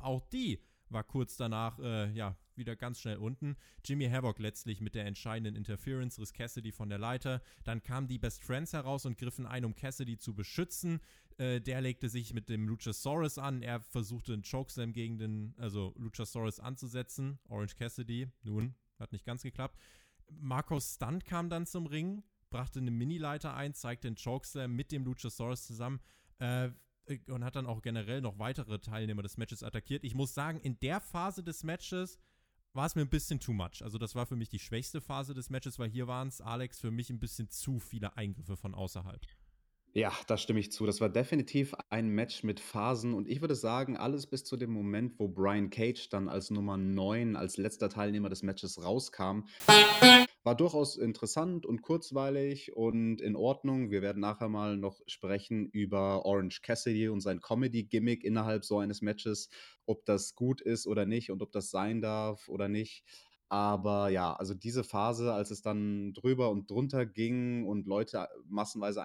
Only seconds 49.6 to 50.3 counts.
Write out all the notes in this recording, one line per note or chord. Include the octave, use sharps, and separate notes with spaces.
G#3
B3